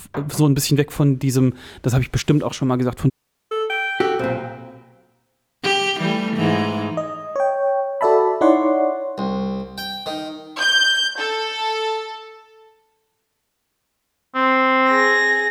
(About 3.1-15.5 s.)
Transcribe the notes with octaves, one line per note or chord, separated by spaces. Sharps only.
A4
G5
F#4 G4 A4
B1 A#2 C4
G4
E3 G3 A3
G#2 E3
D#5
C#5 G5
F#4 A4 D5 E5 A5 B5
D#4 E4 C#5 D5 F#5 C6
C2
G5
D#3
G6
A4
C4
G#4 A#6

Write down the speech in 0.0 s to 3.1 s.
so ein bisschen weg von diesem, das habe ich bestimmt auch schon mal gesagt, von